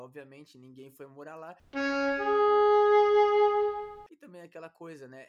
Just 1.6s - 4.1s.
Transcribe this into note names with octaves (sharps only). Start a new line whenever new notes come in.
C#4
G#4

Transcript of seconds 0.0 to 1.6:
Obviamente, ninguém foi morar lá.